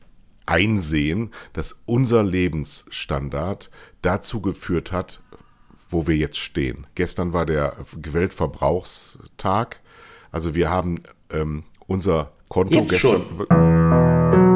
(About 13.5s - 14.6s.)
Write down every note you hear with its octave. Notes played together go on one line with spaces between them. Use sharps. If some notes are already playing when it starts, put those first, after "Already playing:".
E2
B2
F#3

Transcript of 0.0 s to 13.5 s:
einsehen, dass unser Lebensstandard dazu geführt hat, wo wir jetzt stehen. Gestern war der Weltverbrauchstag. Also wir haben ähm, unser Konto Jetzt gestern schon.